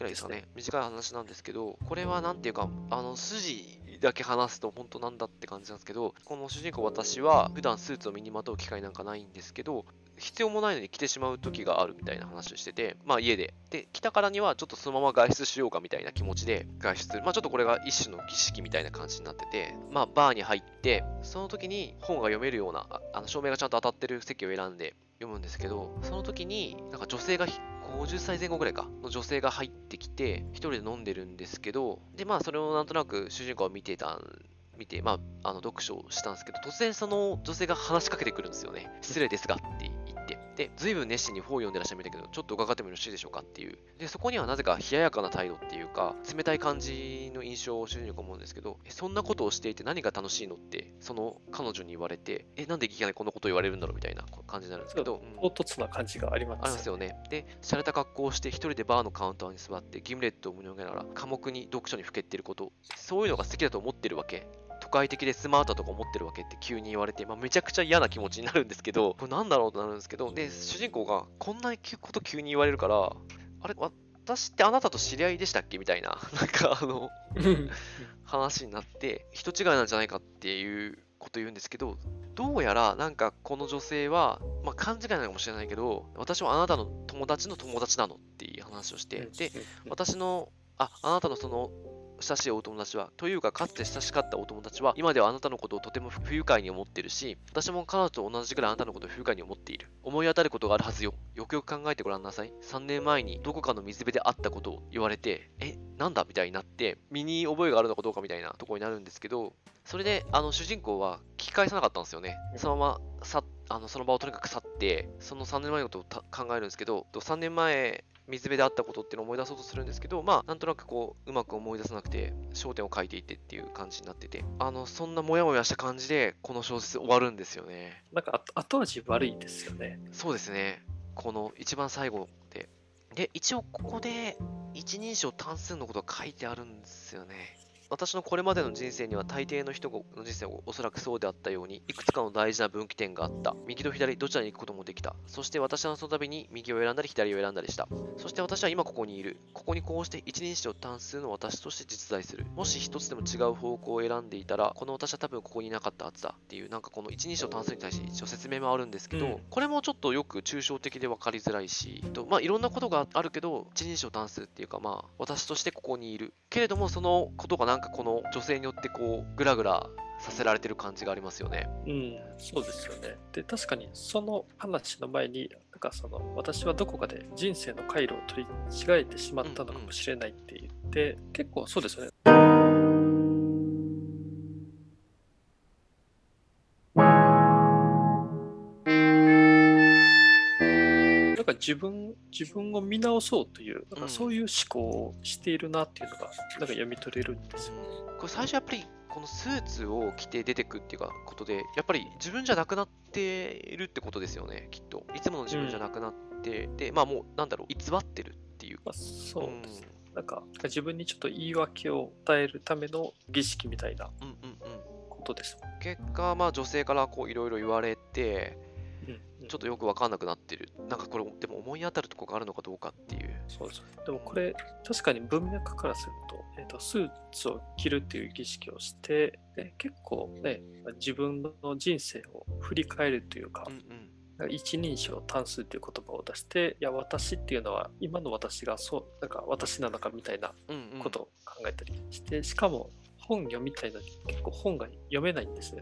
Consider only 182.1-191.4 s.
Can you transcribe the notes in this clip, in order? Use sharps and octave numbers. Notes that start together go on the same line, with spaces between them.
G2 D#3 B3 D#4
D#2 A#2 E3 G#3 G#4 C#5
D#3 C4
A4
A5
E2 G4